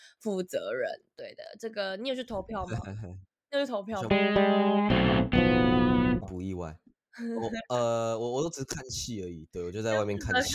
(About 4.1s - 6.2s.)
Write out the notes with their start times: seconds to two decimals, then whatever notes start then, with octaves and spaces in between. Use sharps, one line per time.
4.11 G3 G#3
4.36 G3
4.90 B1 F#3 A3 C4
5.33 D1 B1 F3 B3